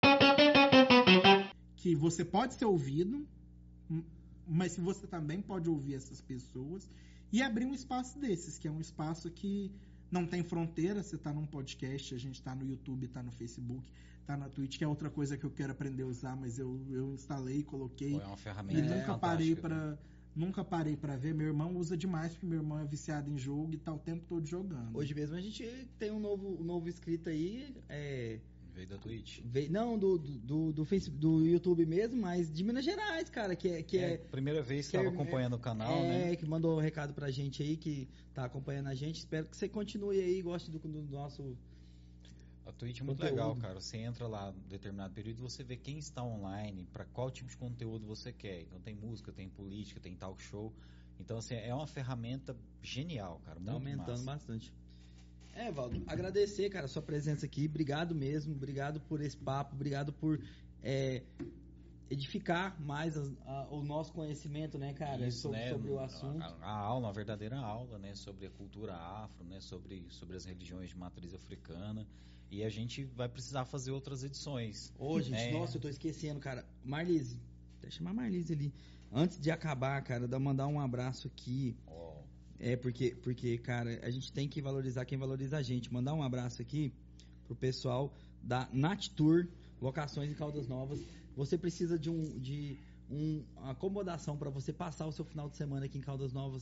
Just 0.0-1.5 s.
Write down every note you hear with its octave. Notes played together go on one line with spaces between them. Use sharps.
C#4
C#4
D4
C#4
C4
B3
F#3
G3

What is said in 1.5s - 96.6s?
que você pode ser ouvido, mas você também pode ouvir essas pessoas e abrir um espaço desses, que é um espaço que não tem fronteira, você está num podcast, a gente está no YouTube, está no Facebook, está na Twitch, que é outra coisa que eu quero aprender a usar, mas eu, eu instalei, coloquei é uma e ferramenta nunca fantástica, parei né? para nunca parei para ver. Meu irmão usa demais porque meu irmão é viciado em jogo e tá o tempo todo jogando. Hoje mesmo a gente tem um novo, um novo inscrito aí. É, Veio da Twitch. veio- não, do, do, do, Facebook, do YouTube mesmo, mas de Minas Gerais, cara, que é. Que É, é primeira vez que estava é- acompanhando o canal, é, né? que mandou um recado pra gente aí, que tá acompanhando a gente. Espero que você continue aí, goste do, do nosso. A Twitch é muito Conteúdo. legal, cara. Você entra lá em determinado período e você vê quem está online, para qual tipo de conteúdo você quer. Então tem música, tem política, tem talk show. Então, assim, é uma ferramenta genial, cara. Muito Tá aumentando massa. bastante. É, Valdo, agradecer, cara, a sua presença aqui. Obrigado mesmo, obrigado por esse papo, obrigado por é, edificar mais as- a- o nosso conhecimento, né, cara, Isso, sobre, né? sobre o assunto. A, a aula, a verdadeira aula, né? Sobre a cultura afro, né? Sobre, sobre as religiões de matriz africana. E a gente vai precisar fazer outras edições. Ô, gente, né? nossa, eu tô esquecendo, cara. Marlise, deixa eu chamar a Marlise ali. Antes de acabar, cara, dá mandar um abraço aqui. Ó, É, porque, porque, cara, a gente tem que valorizar quem valoriza a gente. Mandar um abraço aqui pro pessoal da Nat Tour, locações em Caldas Novas. Você precisa de um de um, uma acomodação para você passar o seu final de semana aqui em Caldas Novas.